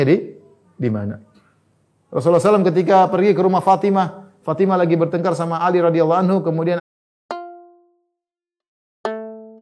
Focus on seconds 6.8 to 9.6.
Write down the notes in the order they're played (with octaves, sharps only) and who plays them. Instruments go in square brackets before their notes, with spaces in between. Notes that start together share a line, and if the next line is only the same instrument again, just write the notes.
[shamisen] F4
A3